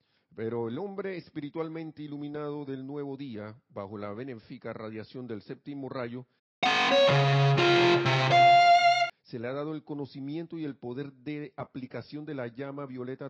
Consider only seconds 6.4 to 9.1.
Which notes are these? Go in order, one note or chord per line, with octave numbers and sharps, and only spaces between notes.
C4 F#5
C#5
C#2 C#3
C3 F4
C3
F5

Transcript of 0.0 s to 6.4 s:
Pero el hombre espiritualmente iluminado del nuevo día, bajo la benéfica radiación del séptimo rayo,